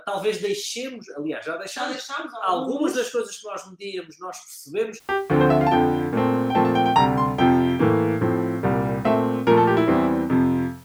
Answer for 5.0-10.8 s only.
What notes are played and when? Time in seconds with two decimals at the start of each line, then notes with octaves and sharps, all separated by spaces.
5.09 G4
5.30 D2 D3 F3 C4
5.41 C5
5.50 E5
5.61 F5
5.67 A5
5.71 F2 D3 F3 G5
6.13 A#2 A3 C4
6.50 G5
6.55 A#2 F3 A3 C4 A5
6.65 A5
6.75 G5
6.86 G5
6.96 D2 C3 G3 A#5
7.17 C6
7.38 F2 C3 F3 G5
7.79 A2 E3 A#3
8.21 A2 F3 C4
8.63 C2 A#2 G3
9.05 A#2 A3 C4 E5
9.47 A#2 F3 A3 A#4
9.57 A4
9.67 G4
9.77 E4
9.87 E2 E3 G3 C4
10.30 F2 C3 F3